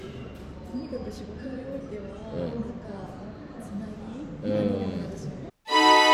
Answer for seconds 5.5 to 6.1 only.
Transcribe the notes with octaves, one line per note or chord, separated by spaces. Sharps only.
D#4 F#4 A4 B5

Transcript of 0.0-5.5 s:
とにかく仕事においては、なんかつなぎ、うん私も